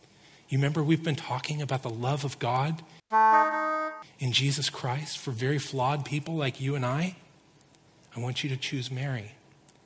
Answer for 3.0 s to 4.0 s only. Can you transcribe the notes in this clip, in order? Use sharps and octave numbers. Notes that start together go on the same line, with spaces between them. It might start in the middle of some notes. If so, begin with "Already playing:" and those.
A3
D#4
D#4